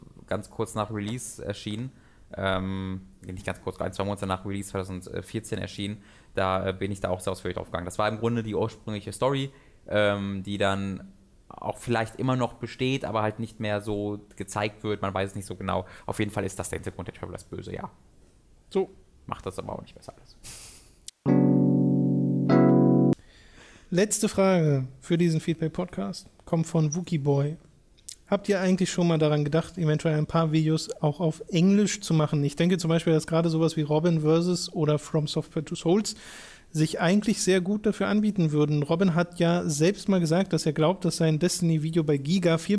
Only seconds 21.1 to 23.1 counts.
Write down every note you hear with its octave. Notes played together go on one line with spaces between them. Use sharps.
C#3 F#3 B3 D4
C#3 F#3 B3 E4 E5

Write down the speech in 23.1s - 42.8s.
Letzte Frage für diesen Feedback-Podcast kommt von Wookie Boy. Habt ihr eigentlich schon mal daran gedacht, eventuell ein paar Videos auch auf Englisch zu machen? Ich denke zum Beispiel, dass gerade sowas wie Robin vs. oder From Software to Souls sich eigentlich sehr gut dafür anbieten würden. Robin hat ja selbst mal gesagt, dass er glaubt, dass sein Destiny-Video bei Giga viel